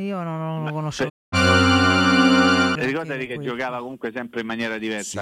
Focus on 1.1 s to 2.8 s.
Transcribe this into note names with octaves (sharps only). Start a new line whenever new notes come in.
F#2 C4 D6 F6 F#6 D7